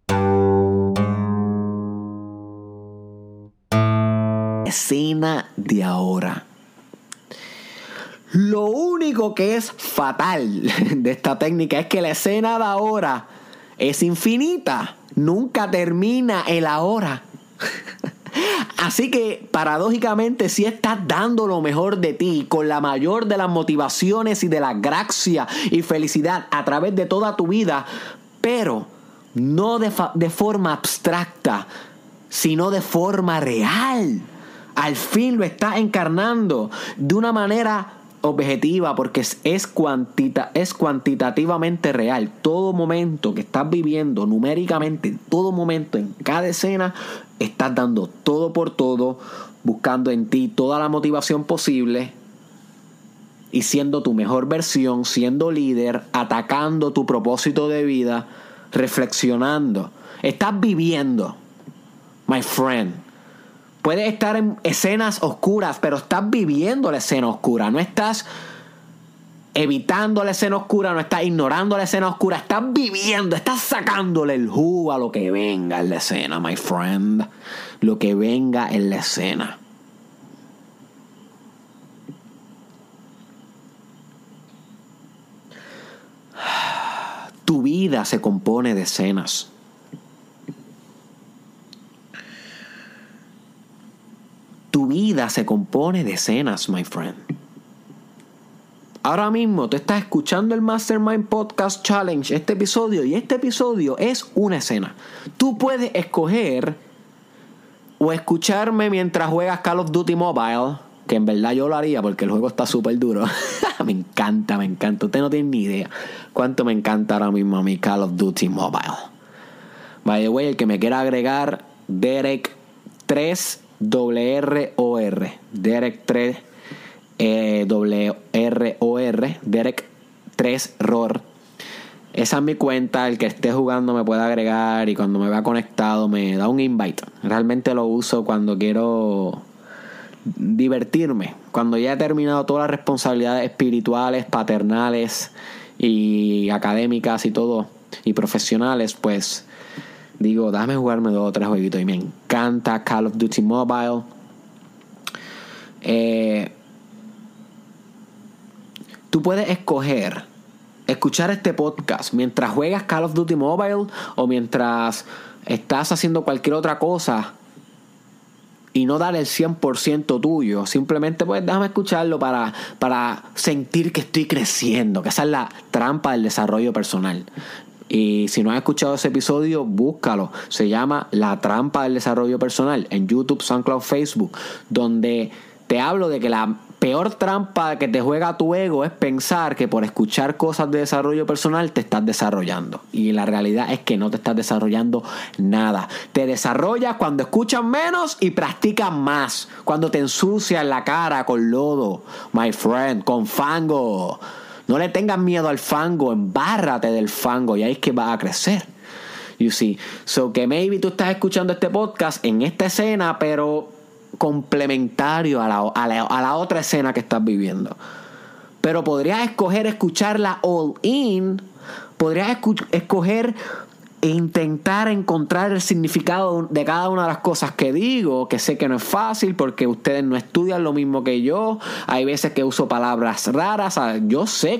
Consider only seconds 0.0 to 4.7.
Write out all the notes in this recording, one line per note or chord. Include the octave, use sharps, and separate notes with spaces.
G2
G#2
A2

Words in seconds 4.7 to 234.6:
escena de ahora. Lo único que es fatal de esta técnica es que la escena de ahora es infinita. Nunca termina el ahora. Así que paradójicamente si estás dando lo mejor de ti con la mayor de las motivaciones y de la gracia y felicidad a través de toda tu vida, pero no de, de forma abstracta, sino de forma real. Al fin lo estás encarnando de una manera objetiva porque es, cuantita, es cuantitativamente real. Todo momento que estás viviendo numéricamente, todo momento, en cada escena, estás dando todo por todo, buscando en ti toda la motivación posible y siendo tu mejor versión, siendo líder, atacando tu propósito de vida, reflexionando. Estás viviendo, my friend. Puedes estar en escenas oscuras, pero estás viviendo la escena oscura. No estás evitando la escena oscura, no estás ignorando la escena oscura. Estás viviendo, estás sacándole el jugo a lo que venga en la escena, my friend. Lo que venga en la escena. Tu vida se compone de escenas. Tu se compone de escenas, my friend. Ahora mismo tú estás escuchando el Mastermind Podcast Challenge, este episodio, y este episodio es una escena. Tú puedes escoger o escucharme mientras juegas Call of Duty Mobile, que en verdad yo lo haría porque el juego está súper duro. me encanta, me encanta. Usted no tiene ni idea cuánto me encanta ahora mismo mi Call of Duty Mobile. By the way, el que me quiera agregar, Derek 3 WROR. Derek 3 eh. Derek 3 ROR. Esa es mi cuenta, el que esté jugando me puede agregar y cuando me vea conectado me da un invite. Realmente lo uso cuando quiero divertirme. Cuando ya he terminado todas las responsabilidades espirituales, paternales y académicas y todo, y profesionales, pues digo, dame jugarme dos o tres jueguitos. Y me encanta Call of Duty Mobile. Eh, tú puedes escoger escuchar este podcast mientras juegas Call of Duty Mobile o mientras estás haciendo cualquier otra cosa y no dar el 100% tuyo. Simplemente pues déjame escucharlo para, para sentir que estoy creciendo, que esa es la trampa del desarrollo personal. Y si no has escuchado ese episodio, búscalo. Se llama La trampa del desarrollo personal en YouTube, SoundCloud, Facebook, donde te hablo de que la peor trampa que te juega tu ego es pensar que por escuchar cosas de desarrollo personal te estás desarrollando. Y la realidad es que no te estás desarrollando nada. Te desarrollas cuando escuchas menos y practicas más. Cuando te ensucias la cara con lodo, my friend, con fango. No le tengas miedo al fango, embárrate del fango y ahí es que vas a crecer. You see. So que maybe tú estás escuchando este podcast en esta escena, pero complementario a la, a la, otra escena que estás viviendo. Pero podrías escoger escucharla all in, podrías escoger e intentar encontrar el significado de cada una de las cosas que digo, que sé que no es fácil porque ustedes no estudian lo mismo que yo, hay veces que uso palabras raras, yo sé